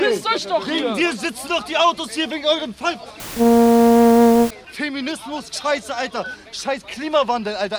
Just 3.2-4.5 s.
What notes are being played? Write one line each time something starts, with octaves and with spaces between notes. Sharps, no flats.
A#3